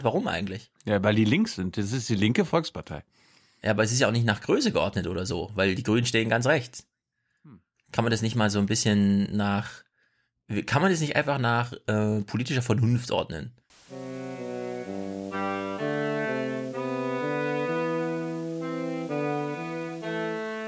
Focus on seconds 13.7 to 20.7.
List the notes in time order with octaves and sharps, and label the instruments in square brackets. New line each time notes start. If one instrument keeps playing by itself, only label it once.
[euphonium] C3 [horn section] F#3
[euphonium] B2
G2
[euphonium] G2 [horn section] G3
[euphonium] D3 [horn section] A3
[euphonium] C3
[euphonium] C3 [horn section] B3
[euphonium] D3
E3
[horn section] C4
[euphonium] D3 [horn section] B3
[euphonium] E3
[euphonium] E3 [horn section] A3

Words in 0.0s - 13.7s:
Warum eigentlich? Ja, weil die links sind. Das ist die linke Volkspartei. Ja, aber es ist ja auch nicht nach Größe geordnet oder so, weil die Grünen stehen ganz rechts. Hm. Kann man das nicht mal so ein bisschen nach, kann man das nicht einfach nach äh, politischer Vernunft ordnen?